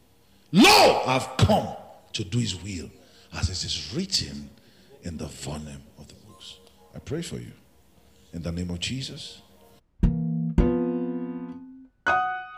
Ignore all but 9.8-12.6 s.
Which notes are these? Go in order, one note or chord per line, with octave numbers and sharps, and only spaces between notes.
E3 A#3
F3 B3 C4
F#5 D#6 F#6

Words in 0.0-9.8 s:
Lo, I've come to do his will, as it is written in the volume of the books. I pray for you. In the name of Jesus,